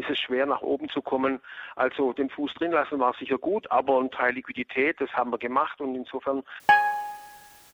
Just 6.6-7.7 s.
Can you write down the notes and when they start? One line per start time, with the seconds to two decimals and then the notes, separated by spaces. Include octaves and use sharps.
6.69 G#5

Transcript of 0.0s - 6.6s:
ist es schwer nach oben zu kommen. Also den Fuß drin lassen war sicher gut, aber ein Teil Liquidität, das haben wir gemacht und insofern